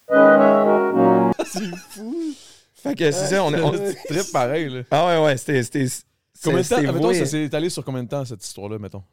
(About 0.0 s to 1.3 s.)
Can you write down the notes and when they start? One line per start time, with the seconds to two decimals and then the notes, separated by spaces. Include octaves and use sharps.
0.10 D#3 G#3 C#4 B4 D#5
0.38 C#5 E5
0.65 F#4 A#4
0.93 A#2 F#3 A#3 C#4 D#4 F#4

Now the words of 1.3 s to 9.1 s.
C'est fou. Fait que c'est ça, on, on- Trip pareil, là. Ah ouais, ouais, c'était... Combien de temps, mettons, ça s'est étalé sur combien de temps, cette histoire-là, mettons?